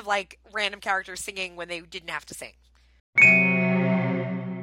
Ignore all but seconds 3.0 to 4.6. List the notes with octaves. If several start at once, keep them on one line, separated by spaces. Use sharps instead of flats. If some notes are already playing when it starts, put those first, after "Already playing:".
C3 F#3 C#7 D#7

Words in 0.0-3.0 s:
of like random characters singing when they didn't have to sing.